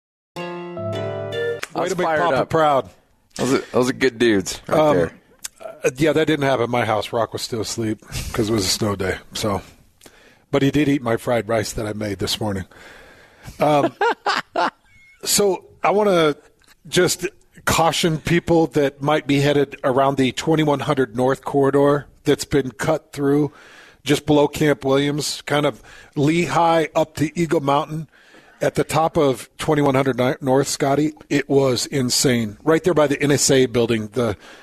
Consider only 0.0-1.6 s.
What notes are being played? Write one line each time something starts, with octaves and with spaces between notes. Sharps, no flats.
F3 C#5 E5
G#2 E5
D3 G3 B4
A#4 D5 F5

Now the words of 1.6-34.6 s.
I Way was to make fired Papa up. proud. Those are, those are good dudes right Um, there. Uh, yeah, that didn't happen at my house. Rock was still asleep because it was a snow day. So, but he did eat my fried rice that I made this morning. Um, so I want to just caution people that might be headed around the 2100 North corridor that's been cut through just below Camp Williams, kind of Lehi up to Eagle Mountain. At the top of 2100 North, Scotty, it was insane. Right there by the NSA building, the